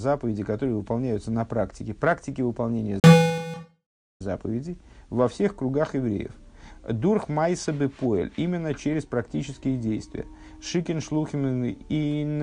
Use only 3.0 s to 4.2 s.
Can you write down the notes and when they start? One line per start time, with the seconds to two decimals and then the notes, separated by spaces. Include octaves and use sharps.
3.04 E3